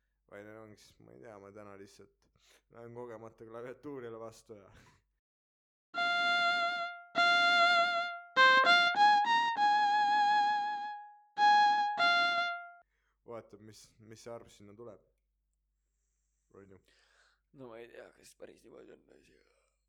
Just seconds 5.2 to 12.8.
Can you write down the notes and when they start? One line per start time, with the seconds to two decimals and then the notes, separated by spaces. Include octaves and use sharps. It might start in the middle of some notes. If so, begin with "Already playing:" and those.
5.96 F5
7.16 F5
8.37 C5
8.66 F5
8.97 G#5
9.27 A#5
9.58 G#5
11.39 G#5
11.99 F5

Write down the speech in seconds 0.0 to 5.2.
Vaid neil ongi siis ma ei tea ma täna lihtsalt lähen kogemata klaviatuurile vastu ja